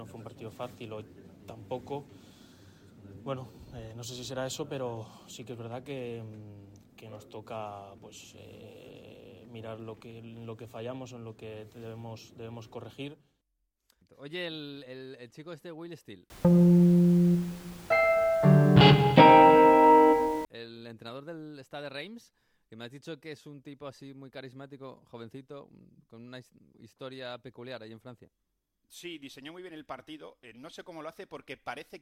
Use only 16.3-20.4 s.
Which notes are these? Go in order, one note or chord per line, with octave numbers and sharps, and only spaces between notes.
F3
E5 G5 C7
D3 F#3 G4
C2 G#4
C4 D#4 E4 A#4 G5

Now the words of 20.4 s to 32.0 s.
el entrenador del Stade Reims, que me has dicho que es un tipo así muy carismático, jovencito, con una historia peculiar ahí en Francia. Sí, diseñó muy bien el partido. Eh, no sé cómo lo hace porque parece